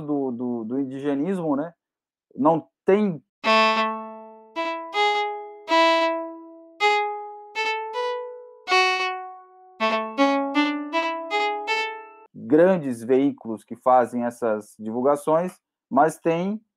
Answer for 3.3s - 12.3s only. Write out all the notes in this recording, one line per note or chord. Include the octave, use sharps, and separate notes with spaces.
A3
E4
G#4
E4
G#4
A4
B4
F#4
A3
C#4
D4
E4
G#4
A4